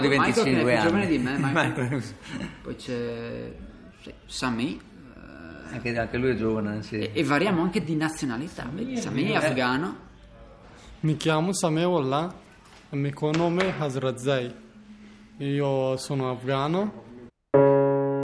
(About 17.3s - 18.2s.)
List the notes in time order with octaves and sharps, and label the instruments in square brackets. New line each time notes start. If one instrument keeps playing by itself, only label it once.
[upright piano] C#3 C#4